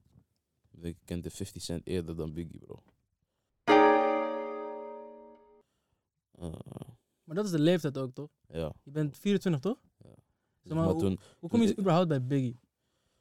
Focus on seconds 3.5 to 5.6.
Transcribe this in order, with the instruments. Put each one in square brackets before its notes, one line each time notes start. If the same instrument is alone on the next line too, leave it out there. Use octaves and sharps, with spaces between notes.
[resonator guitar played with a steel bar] A#3 D#4 G#4 C#5 D5 G5